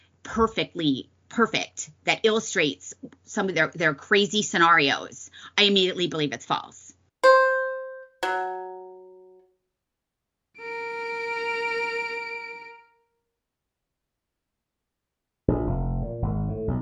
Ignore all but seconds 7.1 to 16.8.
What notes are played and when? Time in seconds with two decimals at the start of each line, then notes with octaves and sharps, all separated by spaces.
7.24 C5
8.23 F#3
10.59 A#4 D7
15.48 A#1
15.67 F1
16.02 A#2
16.22 G#1
16.49 A2
16.68 B1